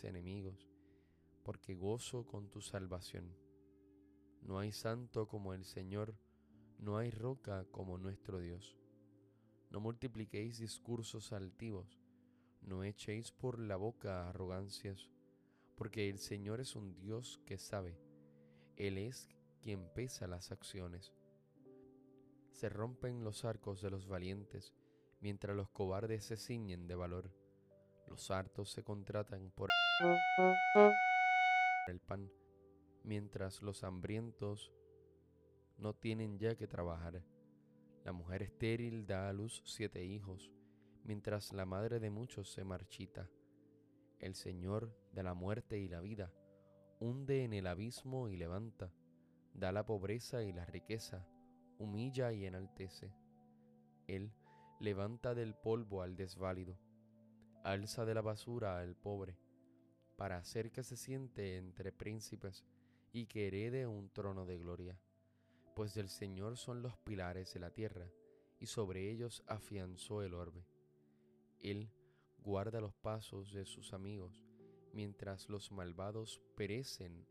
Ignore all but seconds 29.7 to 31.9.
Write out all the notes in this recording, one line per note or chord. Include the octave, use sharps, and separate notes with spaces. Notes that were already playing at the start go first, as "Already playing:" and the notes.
Already playing: F5
F3 F#5
F#3
G#3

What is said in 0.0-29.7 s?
enemigos, porque gozo con tu salvación. No hay santo como el Señor, no hay roca como nuestro Dios. No multipliquéis discursos altivos, no echéis por la boca arrogancias, porque el Señor es un Dios que sabe él es quien pesa las acciones. Se rompen los arcos de los valientes, mientras los cobardes se ciñen de valor. Los hartos se contratan por